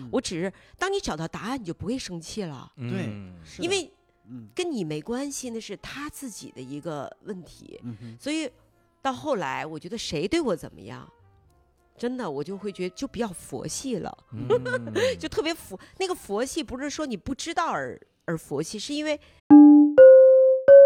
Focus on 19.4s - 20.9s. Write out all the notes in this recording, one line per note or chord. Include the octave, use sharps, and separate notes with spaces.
D4
C5
C#5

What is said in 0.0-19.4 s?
我只是当你找到答案，你就不会生气了，对嗯。因为嗯跟你没关系，那是他自己的一个问题。所以到后来，我觉得谁对我怎么样，真的我就会觉得就比较佛系了，嗯就特别佛。那个佛系不是说你不知道而而佛系，是因为